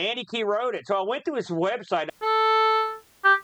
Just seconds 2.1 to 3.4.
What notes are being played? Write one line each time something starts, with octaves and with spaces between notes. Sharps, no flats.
A4
G4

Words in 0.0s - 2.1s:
Andy Key wrote it. So I went to his website.